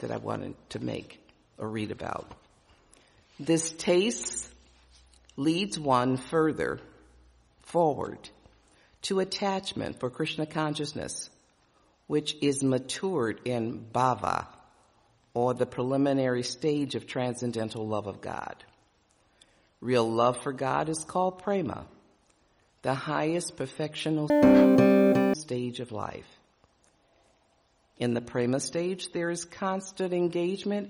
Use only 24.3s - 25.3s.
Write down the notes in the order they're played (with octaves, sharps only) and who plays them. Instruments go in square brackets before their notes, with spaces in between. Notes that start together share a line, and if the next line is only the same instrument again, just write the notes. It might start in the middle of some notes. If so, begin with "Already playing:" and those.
Already playing: [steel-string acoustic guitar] D4
[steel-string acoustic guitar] G3 [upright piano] C4
[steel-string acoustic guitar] G3
G3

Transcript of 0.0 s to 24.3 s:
that I wanted to make or read about. This taste leads one further forward to attachment for Krishna consciousness, which is matured in bhava, or the preliminary stage of transcendental love of God. Real love for God is called prema, the highest perfectional